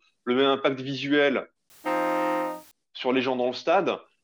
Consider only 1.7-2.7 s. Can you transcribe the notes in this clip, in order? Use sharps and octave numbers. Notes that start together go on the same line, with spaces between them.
F3 C4 D#4